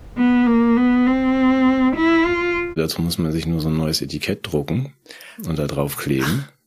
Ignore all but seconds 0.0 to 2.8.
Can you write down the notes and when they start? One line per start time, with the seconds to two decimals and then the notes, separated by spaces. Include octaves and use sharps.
0.17 B3
0.46 A#3
0.77 B3
1.07 C4
1.96 E4
2.26 F4